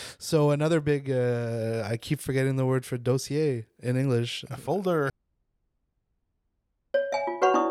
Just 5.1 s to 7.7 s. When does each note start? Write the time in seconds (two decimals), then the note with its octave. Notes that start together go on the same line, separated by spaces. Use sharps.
6.94 C#5
7.12 E5 G#5
7.27 F4
7.42 F#4 B4 C#5 F#5 B5 C#6
7.54 D4 E4 D5 C#6 D#6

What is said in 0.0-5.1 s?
So another big, uh, I keep forgetting the word for dossier in English Un folder.